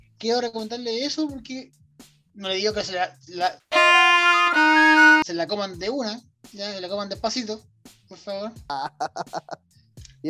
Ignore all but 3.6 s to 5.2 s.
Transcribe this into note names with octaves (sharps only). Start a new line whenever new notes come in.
F4 D#5
F#5
C6
F6
D#6
F6
D#4 F#6
G#6
F#6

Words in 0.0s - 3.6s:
quiero recomendarle eso porque no le digo que se la, la-